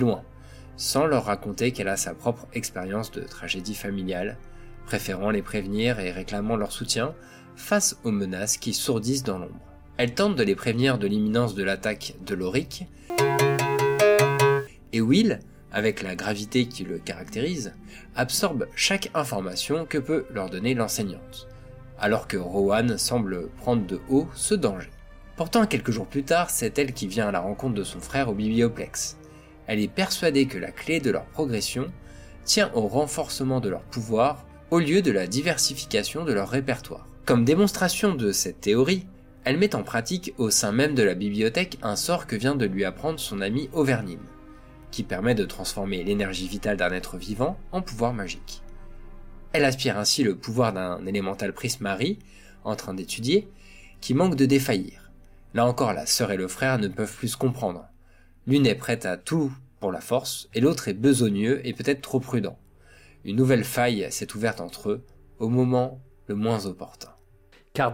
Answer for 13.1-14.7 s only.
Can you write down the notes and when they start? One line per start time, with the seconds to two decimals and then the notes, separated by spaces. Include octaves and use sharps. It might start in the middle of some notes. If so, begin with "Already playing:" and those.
Already playing: F4
13.18 C#3
13.39 C#3
13.59 C#3
13.79 C#3
13.99 G#3
14.19 C#3
14.39 C#3